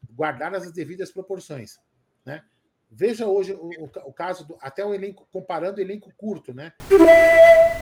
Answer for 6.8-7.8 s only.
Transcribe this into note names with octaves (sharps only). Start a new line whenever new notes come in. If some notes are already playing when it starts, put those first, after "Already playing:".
G4
E4
E5